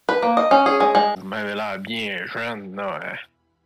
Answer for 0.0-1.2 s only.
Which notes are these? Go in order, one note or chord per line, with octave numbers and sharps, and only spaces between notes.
B4
A#3
D#5
C#4
G#4
G#3
G#3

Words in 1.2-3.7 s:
vous m'avez l'air bien jeune, là. Hein.